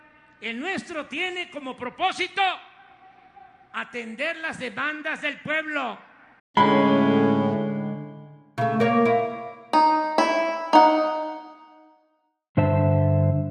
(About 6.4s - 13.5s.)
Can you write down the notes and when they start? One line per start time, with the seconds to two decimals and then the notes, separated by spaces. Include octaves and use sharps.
6.57 A2 D3 G#3 C#4 B5
8.58 C#3 A3
8.80 A#3 C#5
9.05 E4
9.73 D#4
10.18 E4
10.73 D#4 F#5
12.57 G2 D3 C5 E5 A5